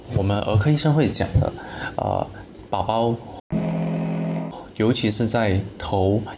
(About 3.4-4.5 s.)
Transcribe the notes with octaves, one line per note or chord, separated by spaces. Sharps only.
E3 G#3 C4